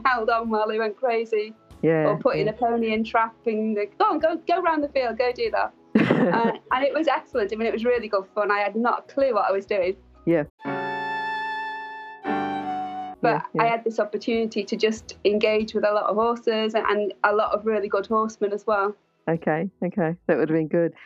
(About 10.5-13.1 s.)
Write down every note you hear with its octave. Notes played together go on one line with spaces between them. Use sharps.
C#3 G3 C#4 F#4 A5
G2 D3 A3 D4 F#4 G5
F#5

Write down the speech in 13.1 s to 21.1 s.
but yeah, yeah. I had this opportunity to just engage with a lot of horses and, and a lot of really good horsemen as well. Okay, okay, that would have been good.